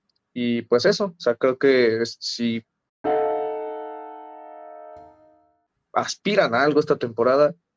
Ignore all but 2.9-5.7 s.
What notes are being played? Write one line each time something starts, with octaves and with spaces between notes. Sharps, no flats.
D#4 A4 F5 F#5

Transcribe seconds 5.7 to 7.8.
aspiran a algo esta temporada,